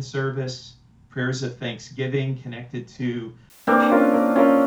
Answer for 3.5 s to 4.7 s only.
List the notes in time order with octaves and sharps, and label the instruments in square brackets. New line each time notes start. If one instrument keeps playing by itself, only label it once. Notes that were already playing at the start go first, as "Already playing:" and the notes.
[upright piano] A#3 [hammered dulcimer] C4 D4
[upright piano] C#4 F4 A#4
A#3
C#4 F4 A#4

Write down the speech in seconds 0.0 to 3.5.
service, prayers of thanksgiving connected to